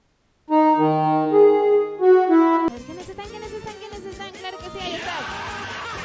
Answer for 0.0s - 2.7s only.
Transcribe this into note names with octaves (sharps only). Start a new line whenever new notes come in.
D#4
D#3
G#4
F#4
E4